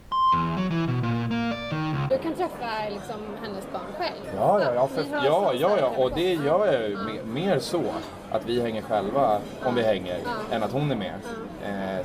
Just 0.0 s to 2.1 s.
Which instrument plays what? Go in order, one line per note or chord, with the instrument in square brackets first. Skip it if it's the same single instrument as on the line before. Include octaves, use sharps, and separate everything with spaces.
[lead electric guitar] C6
E2
F#3
E3
B2
A#2
A#3
D5
D#3
C#2